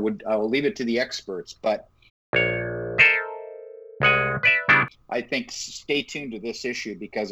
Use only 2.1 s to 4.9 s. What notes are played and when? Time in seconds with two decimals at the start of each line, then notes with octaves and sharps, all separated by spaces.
2.33 A#1 C#5
2.98 A4 A#4 C5 D#5 E5
4.02 C2 G#3 F#5 G#5
4.43 B4 D5 E5
4.69 C#3 G3 B3 D4 E4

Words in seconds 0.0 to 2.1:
would I will leave it to the experts, but